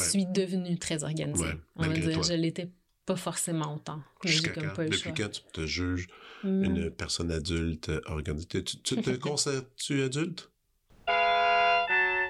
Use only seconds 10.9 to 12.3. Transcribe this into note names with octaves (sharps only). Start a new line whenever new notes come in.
G#3 B4 F5
F#3 A5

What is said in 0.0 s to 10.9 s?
suis devenue très organisée. Ouais, On va malgré dire, toi. je l'étais pas forcément autant. Jusqu'à quand? pas Depuis choix. quand tu te juges Hmm. une personne adulte organisée? Tu, tu tu te considères-tu adulte?